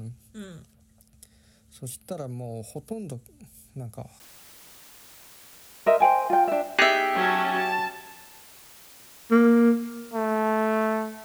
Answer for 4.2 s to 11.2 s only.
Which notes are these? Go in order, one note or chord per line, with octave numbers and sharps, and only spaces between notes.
A#4 C5 D#5 E5
C5 G5 G#5
F4 G5
D4 E5
B3 D#4 G4 G#4 E5
F#3 C#4 A5
A5
A#3
A3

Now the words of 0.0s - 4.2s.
うん。そしたらもうほとんどなんか